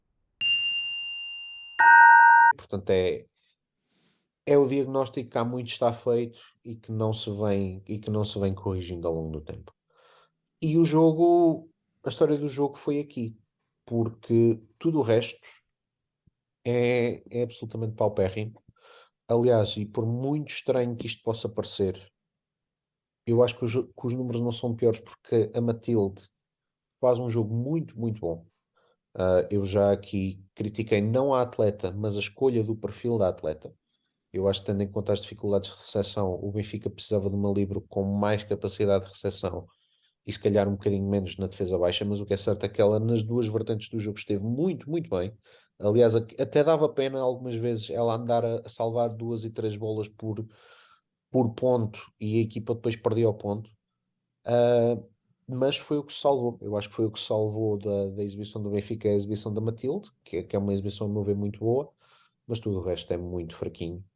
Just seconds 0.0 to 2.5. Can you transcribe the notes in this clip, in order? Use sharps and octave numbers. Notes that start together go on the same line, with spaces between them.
F7
A5 A#5 F#6 G6 A#6